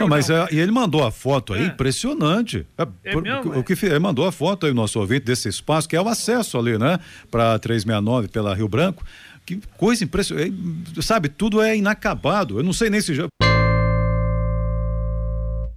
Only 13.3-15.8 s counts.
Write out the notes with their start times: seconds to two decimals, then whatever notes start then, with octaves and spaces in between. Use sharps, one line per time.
13.41 A1 C5 D5 C7